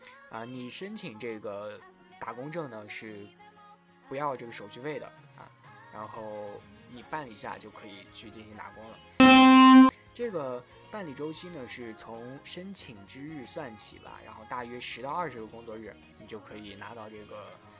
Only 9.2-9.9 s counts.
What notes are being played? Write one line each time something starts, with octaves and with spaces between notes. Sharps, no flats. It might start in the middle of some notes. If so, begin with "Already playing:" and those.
Already playing: C4